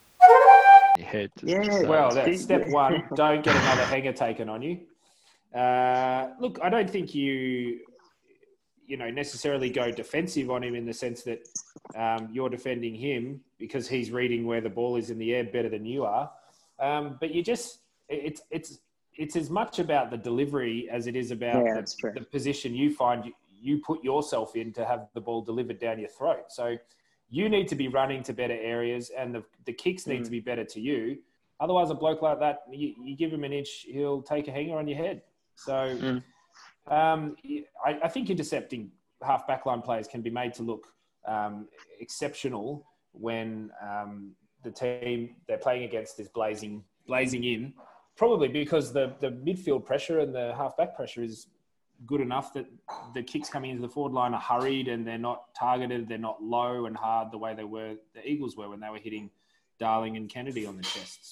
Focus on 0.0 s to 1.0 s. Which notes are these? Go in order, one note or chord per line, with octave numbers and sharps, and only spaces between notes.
F#5
A#4
C5
C#5
G5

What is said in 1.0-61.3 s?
your head. Yeah, So- well, that's step one. Don't get another hanger taken on you. Uh, look, I don't think you you know necessarily go defensive on him in the sense that um, you're defending him because he's reading where the ball is in the air better than you are. Um, but you just it's it's it's as much about the delivery as it is about Yeah, the, the position you find you, put yourself in to have the ball delivered down your throat. So you need to be running to better areas, and the the kicks need Mm. to be better to you. Otherwise, a bloke like that, you, you give him an inch, he'll take a hanger on your head. So, Mm. um, I, I think intercepting half backline players can be made to look um, exceptional when um, the team they're playing against is blazing blazing in. Probably because the, the midfield pressure and the half back pressure is good enough that the kicks coming into the forward line are hurried and they're not targeted, they're not low and hard the way they were the Eagles were when they were hitting Darling and Kennedy on the chest.